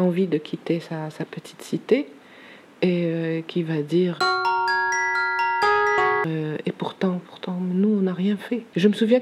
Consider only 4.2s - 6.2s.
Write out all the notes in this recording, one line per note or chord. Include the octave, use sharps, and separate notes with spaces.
F#4 F6
A#5
G#6
B6
F6
A#5
G#4 G#6
B6
F#4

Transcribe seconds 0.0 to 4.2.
envie de quitter sa, petite cité et euh, qui va dire